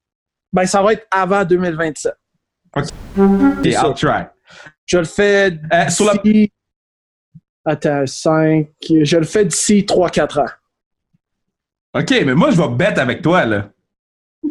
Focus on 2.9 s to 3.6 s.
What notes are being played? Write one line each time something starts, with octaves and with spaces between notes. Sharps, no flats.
G3
C#4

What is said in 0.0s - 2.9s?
Ben, ça va être avant 2027. OK.